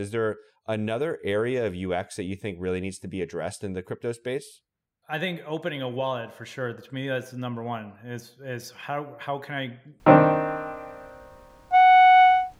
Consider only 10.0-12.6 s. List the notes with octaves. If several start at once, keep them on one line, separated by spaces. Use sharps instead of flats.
D#3 C4 D4
F#5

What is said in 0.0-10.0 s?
Is there another area of UX that you think really needs to be addressed in the crypto space? I think opening a wallet for sure. To me, that's the number one. Is is how how can I